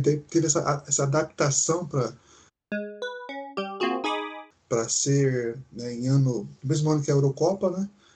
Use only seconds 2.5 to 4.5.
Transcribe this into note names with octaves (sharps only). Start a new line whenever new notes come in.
G#3
B4
C#4
G3 G4
A#3 C4 F4 F#4 G#4
D#4 G#4 G#5 B5 D6 D#6